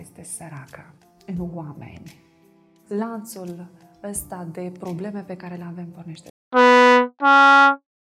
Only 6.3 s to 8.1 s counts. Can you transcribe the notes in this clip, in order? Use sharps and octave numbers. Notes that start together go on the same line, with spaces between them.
B3
C#4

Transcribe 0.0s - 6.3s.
este săracă în oameni. Lanțul ăsta de probleme pe care le avem pornește